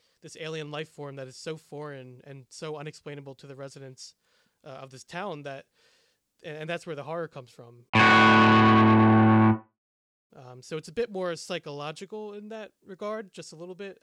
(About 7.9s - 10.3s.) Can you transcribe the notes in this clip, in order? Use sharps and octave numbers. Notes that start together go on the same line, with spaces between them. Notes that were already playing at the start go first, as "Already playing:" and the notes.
A2 F#4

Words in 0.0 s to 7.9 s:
this alien life form that is so foreign and so unexplainable to the residents uh, of this town that and, and that's where the horror comes from.